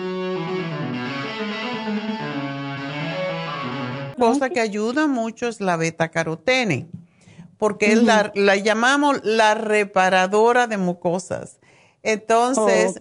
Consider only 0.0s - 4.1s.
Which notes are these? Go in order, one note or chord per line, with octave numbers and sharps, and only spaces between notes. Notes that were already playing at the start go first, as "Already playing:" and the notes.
Already playing: F#3
E3
F#3
E3
D3
B2
B2
C#3
A3
G#3
A3
B3
A3
G#3
A3
A3
D3
C#3
C#3
D3
E3
F#3
E3
D3
C#3
B2
C#3
B2
C#3